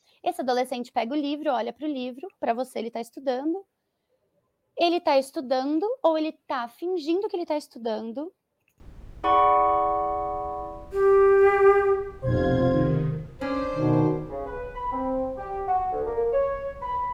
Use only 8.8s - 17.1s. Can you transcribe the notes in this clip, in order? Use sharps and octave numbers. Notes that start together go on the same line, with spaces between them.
E4 G#4 D5 F#5 B5 C#6
G4
F1 B1 B2 F4 C5 G#6
D#3
C#4 D4 C5
B2 D#3
C#3
B4
B5
C4
G4
F#4
D2
A#3
C#5
B5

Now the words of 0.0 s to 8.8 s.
Esse adolescente pega o livro, olha para o livro, para você ele está estudando. Ele está estudando ou ele está fingindo que ele está estudando